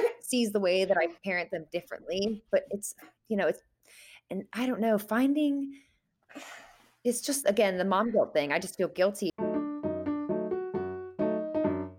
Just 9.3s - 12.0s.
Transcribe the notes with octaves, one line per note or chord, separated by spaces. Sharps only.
F#3 A3 D#4
D4
F#2 D#4
D4
F#3 A3 D#4
F#4
F#2 F#4
F#3 A3 D#4
D#4
F#2 D4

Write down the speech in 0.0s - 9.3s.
sees the way that I parent them differently. But it's, you know, it's and I don't know, finding it's just again the mom guilt thing. I just feel guilty.